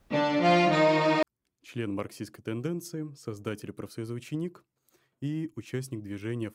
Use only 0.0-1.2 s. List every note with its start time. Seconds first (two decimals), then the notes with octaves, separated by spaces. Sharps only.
0.12 D3 D4
0.41 F3 F4
0.70 D#3 D#4